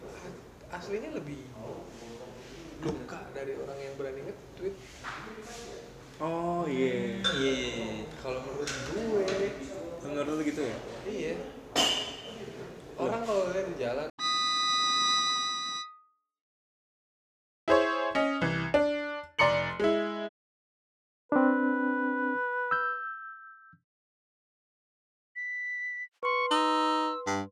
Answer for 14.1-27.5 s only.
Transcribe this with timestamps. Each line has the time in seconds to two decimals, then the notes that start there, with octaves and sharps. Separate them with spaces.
14.21 D#6 B6
17.68 E4 G#4 C5 C#5
18.15 C#4 D#5
18.41 C2 E3
18.74 D4
19.39 F1 D5 A#5 C6 C#7 F#7
19.80 G#3 E4
21.32 C4 D4 B4
22.71 E6 G6
25.36 B6
26.23 B4 C6 C#6
26.51 D#4 E6
27.26 G2